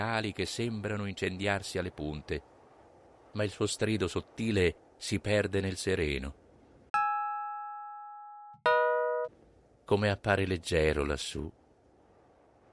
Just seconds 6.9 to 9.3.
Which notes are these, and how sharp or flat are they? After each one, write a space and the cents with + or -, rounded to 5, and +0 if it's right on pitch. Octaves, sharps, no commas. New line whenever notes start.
G#5 +0 E6 +0
B4 -25 D#5 +0